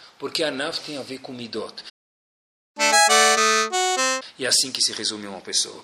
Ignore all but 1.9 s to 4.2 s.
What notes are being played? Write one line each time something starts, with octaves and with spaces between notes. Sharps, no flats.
A3 D4 A4
E5 G#5
A3 D5 F#5
A3 D#6
F#4
C4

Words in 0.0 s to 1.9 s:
Porque anav tem a ver com midot.